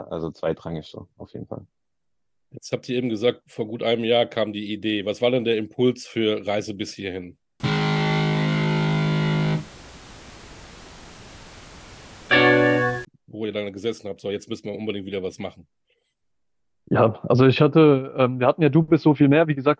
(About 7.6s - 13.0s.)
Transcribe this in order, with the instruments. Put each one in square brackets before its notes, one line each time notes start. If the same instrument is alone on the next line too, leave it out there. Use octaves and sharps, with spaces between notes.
[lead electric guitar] D#3 G#3
[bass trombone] B2 [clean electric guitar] D4 C#5 D5 [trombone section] F#4 [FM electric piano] G#6 A6